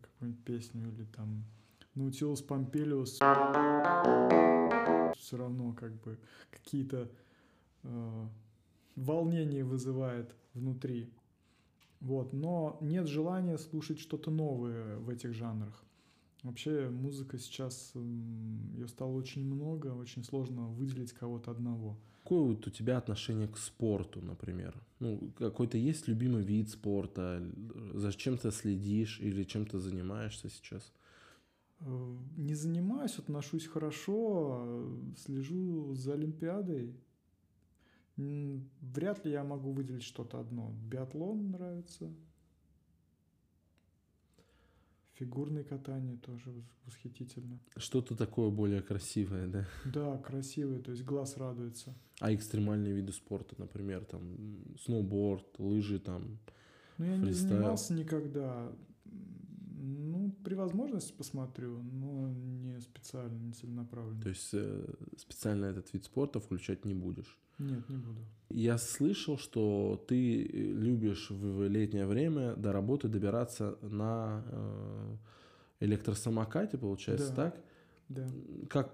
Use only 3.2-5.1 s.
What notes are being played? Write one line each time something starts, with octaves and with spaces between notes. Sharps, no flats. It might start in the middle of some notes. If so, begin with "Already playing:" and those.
C#3
C#3
D3
F3
B1
E2
A#3
E2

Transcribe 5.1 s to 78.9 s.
все равно как бы какие-то э, волнения вызывает внутри. Вот. Но нет желания слушать что-то новое в этих жанрах. Вообще музыка сейчас, ее стало очень много, очень сложно выделить кого-то одного. Какое вот у тебя отношение к спорту, например? Ну, какой-то есть любимый вид спорта? За чем ты следишь или чем ты занимаешься сейчас? Э, не занимаюсь, отношусь хорошо, слежу за Олимпиадой. Вряд ли я могу выделить что-то одно. Биатлон нравится, Фигурное катание тоже восхитительно. Что-то такое более красивое, да? Да, красивое, то есть глаз радуется. А экстремальные виды спорта, например, там сноуборд, лыжи там, Ну, я фристайл. не занимался никогда. Ну, при возможности посмотрю, но не специально, не целенаправленно. То есть э, специально этот вид спорта включать не будешь? Нет, не буду. Я слышал, что ты любишь в летнее время до работы добираться на э, электросамокате, получается, да. так? Да. Как